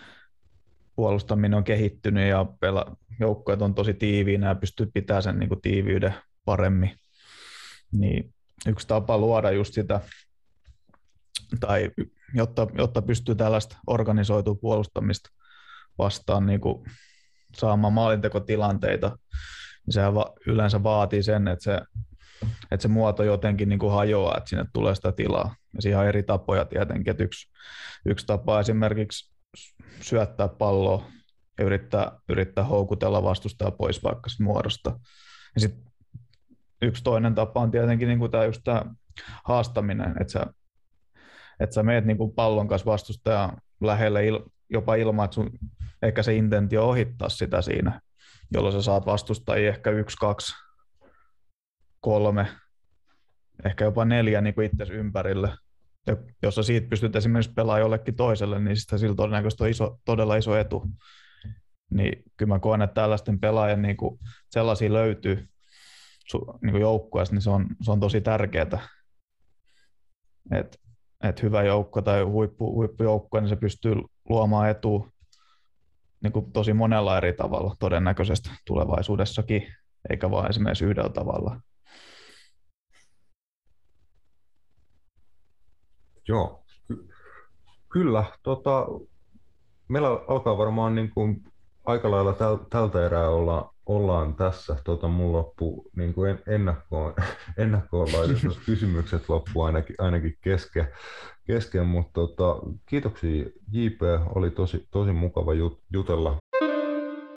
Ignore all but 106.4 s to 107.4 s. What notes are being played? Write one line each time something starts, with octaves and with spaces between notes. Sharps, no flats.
C5
D#4
D4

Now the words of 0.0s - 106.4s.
puolustaminen on kehittynyt ja pela, joukkueet on tosi tiiviinä ja pystyy pitämään sen niin kuin tiiviyden paremmin. Niin yksi tapa luoda just sitä tai jotta, jotta pystyy tällaista organisoitua puolustamista vastaan niin kuin saamaan maalintekotilanteita, niin sehän va- yleensä vaatii sen, että se, että se muoto jotenkin niin kuin hajoaa, että sinne tulee sitä tilaa. Ja siihen on eri tapoja tietenkin, että yksi, yksi tapa esimerkiksi syöttää palloa ja yrittää, yrittää houkutella vastustaa pois vaikka muodosta. Ja sit yksi toinen tapa on tietenkin niin kuin tämä, just tämä haastaminen, että sä, että sä meet niin kuin pallon kanssa vastustajan lähelle il, jopa ilman, että sun ehkä se intentio ohittaa sitä siinä, jolloin sä saat vastustajia ehkä yksi, kaksi, kolme, ehkä jopa neljä niin itse ympärille. Ja jos sä siitä pystyt esimerkiksi pelaamaan jollekin toiselle, niin sitä sillä todennäköisesti on iso, todella iso etu. Niin kyllä mä koen, että tällaisten pelaajien niin kuin sellaisia löytyy niin joukkueesta, niin se on, se on tosi tärkeää. Et, et hyvä joukko tai huippu, huippujoukkue, niin se pystyy luomaan etu niin kuin tosi monella eri tavalla todennäköisesti tulevaisuudessakin, eikä vain esimerkiksi yhdellä tavalla. Joo, ky- kyllä. Tota, meillä alkaa varmaan niin kuin aika lailla täl, tältä erää olla, ollaan tässä. Tota, mun loppu niin kuin ennakkoon, ennakkoon laitetut kysymykset loppu ainakin, ainakin kesken, kesken mutta tota, kiitoksia JP, oli tosi, tosi mukava jut, jutella.